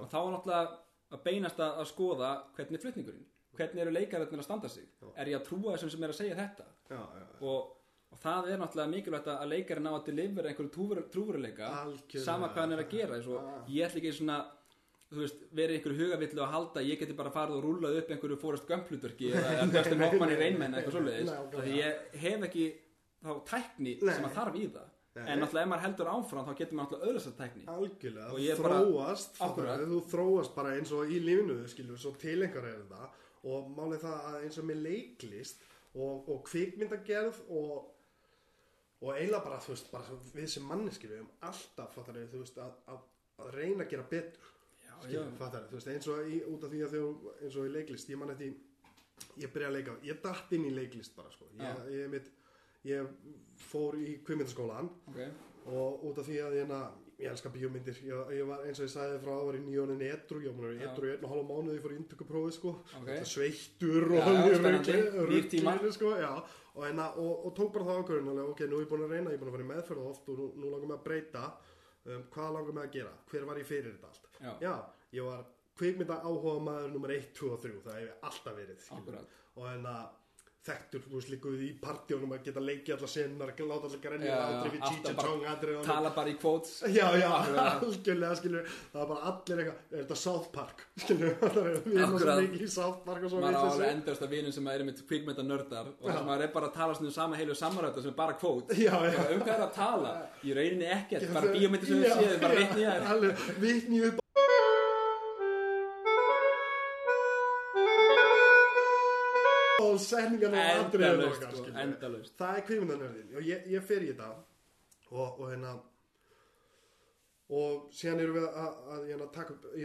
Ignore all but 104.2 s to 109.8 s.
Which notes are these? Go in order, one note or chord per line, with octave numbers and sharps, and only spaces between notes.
C#5
B4
A4
G4
A4
B4
C#5
C#5
B4
G4
A4
A4
C#5
B4
A4
B4
B4
B4
C#5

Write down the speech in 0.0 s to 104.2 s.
og þá var náttúrulega að beinast að, skoða hvernig er flutningurinn. Hvernig eru leikararnir að standa sig? Er ég að trúa þessum sem er að segja þetta? Já, já. og, og það er náttúrulega mikilvægt að leikarinn á að delivera einhverju trúveruleika sama hvað hann er að gera. Og ég ætla ekki svona þú veist, verið einhverju hugavillu að halda ég geti bara farið og rúlað upp einhverju fórest gömplutverki eða Dustin Hoffman í reynmenn eða eitthvað Nákvæmlega. því ég hef ekki þá tækni Nei. sem að þarf í það. En náttúrulega ef maður heldur áfram þá getur maður náttúrulega öðlast að tækni. Algjörlega, bara- þróast fattarðu, þú þróast bara eins og í lífinu skilur, svo til einhver er þetta. Og málið það að eins og með leiklist og, og kvikmyndagerð og og eiginlega bara, þú veist, bara við sem manneskir við um alltaf, fattar þú veist, að, að, að reyna að gera betur. Já, skilur, já. fattar þú veist, eins og í, út af því að þegar, eins og í leiklist, ég man eftir ég byrja að leika, ég datt inn í leiklist bara, sko, ég, ég, mitt, ég fór í kvikmyndaskólan okay. og út af því að hérna, ég elska bíómyndir. Ég, ég var eins og ég sagði frá að var í nýjónin edru. Ég var Já. edru í einn og hálfa mánuði fór í inntökuprófi sko, Ok. þetta sveittur Já, og já, ruglinu, sko, já, og, hérna, og, og tók bara það ákvörðun alveg, ok, nú er ég búin að reyna, ég er búin að fara í meðferð oft og nú, nú langar mig að breyta. Um, hvað langar mig að gera, hver var ég fyrir þetta allt? Já. ég var kvikmynda áhuga maður nummer 1, 2 og 3 það hef ég alltaf verið og en að þekktur, þú veist líka við í partjónum að geta leikið alla sinnar, láta allir Já, aldrei við Cheech and Chong aldrei tala bara í quotes. Já, já, algjörlega, skilur það er bara allir eitthvað, er þetta South Park? Skilur, það er við erum svo Akkurat. mikið í South Park og svo maður á endast að vinum sem er með kvikmynda nördar og þess að maður er bara að tala svona um sama heilu samaröta sem er bara já. um hvað er að tala? Í rauninni ekkert, bara bíómyndir sem við séum bara vitni í þær alveg, vitni upp